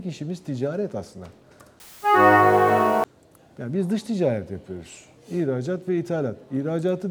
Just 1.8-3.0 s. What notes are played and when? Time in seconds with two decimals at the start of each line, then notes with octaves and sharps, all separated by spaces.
2.04 G#4
2.14 G#2 F#4
2.41 D#3
2.67 A3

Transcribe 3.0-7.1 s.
Yani biz dış ticaret yapıyoruz. İhracat ve ithalat. İhracatı